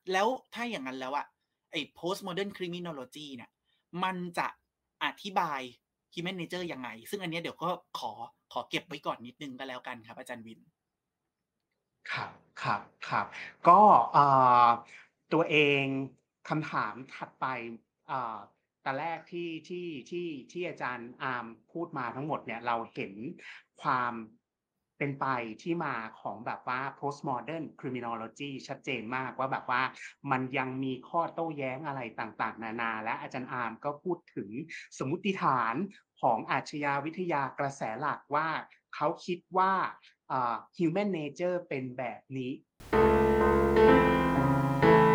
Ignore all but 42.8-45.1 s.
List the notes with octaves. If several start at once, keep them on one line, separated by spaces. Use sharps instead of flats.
C#2 A3
C#2
A3
E3 C4
C#3
E3 A3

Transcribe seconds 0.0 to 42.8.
แล้วถ้าอย่างนั้นแล้วอะ ไอ้ postmodern criminology เนี่ย มันจะอธิบาย human nature ยังไง ซึ่งอันนี้เดี๋ยวก็ ขอขอเก็บไว้ก่อนนิดนึงก็แล้วกันครับ อาจารย์วินครับครับครับก็ตัวเองคำถามถัดไปแต่แรกที่ที่ที่ที่อาจารย์อาร์มพูดมาทั้งหมดเนี่ยเราเห็นความเป็นไป ที่มาของแบบว่า postmodern criminology ชัดเจนมากว่าแบบว่า มันยังมีข้อโต้แย้งอะไรต่างๆ นานาและอาจารย์อาร์มก็พูดถึงสมมติฐานของอาชญาวิทยากระแสหลักว่าเขาคิดว่า human nature เป็นแบบนี้